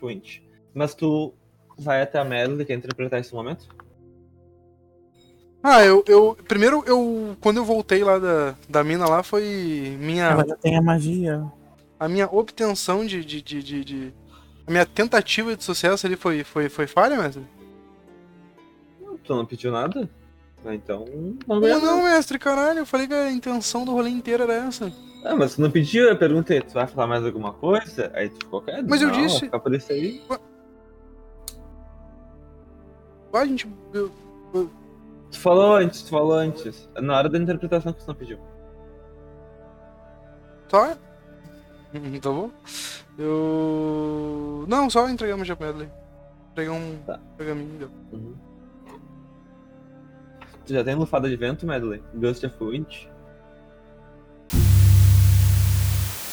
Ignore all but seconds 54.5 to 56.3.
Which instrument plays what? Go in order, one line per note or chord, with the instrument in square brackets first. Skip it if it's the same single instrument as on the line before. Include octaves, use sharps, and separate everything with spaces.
[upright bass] C#2 G2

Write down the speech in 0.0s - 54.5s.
Wind. Mas tu vai até a Medley, quer interpretar esse momento? Ah, eu, eu. Primeiro, eu. Quando eu voltei lá da, da mina lá, foi minha. Mas já tem a magia. A minha obtenção de. de, de, de- de- a minha tentativa de sucesso ali foi, foi, foi falha, mestre? Tu não pediu nada? Ah, então. Não ganha não, mestre, caralho. Eu falei que a intenção do rolê inteiro era essa. Ah, mas tu não pediu, eu perguntei, tu vai falar mais alguma coisa? Aí tu ficou quieto? Mas eu Não, disse- vai Ficar por isso aí. Ah, gente. eu- Tu falou antes, tu falou antes. Na hora da interpretação que tu não pediu. Tá? Hum, Tá bom? Eu. Não, só entregamos já pra Medley. Pegar um Tá. pergaminho. deu. Tu já tem lufada de vento, Medley? Gust of Wind?